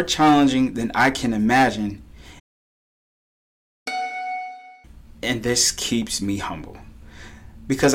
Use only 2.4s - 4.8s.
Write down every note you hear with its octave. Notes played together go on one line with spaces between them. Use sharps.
F#5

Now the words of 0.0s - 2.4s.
challenging than I can imagine,